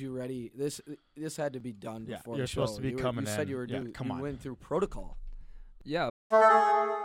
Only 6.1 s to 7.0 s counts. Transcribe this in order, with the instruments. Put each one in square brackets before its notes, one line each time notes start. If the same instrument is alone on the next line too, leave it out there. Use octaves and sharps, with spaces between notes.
[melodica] A3
A4
G#4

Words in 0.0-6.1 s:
you ready. This this had to be done Yeah, before you're the show. supposed to be you were- coming You said you were Yeah, due. come you on. went through protocol. Yeah,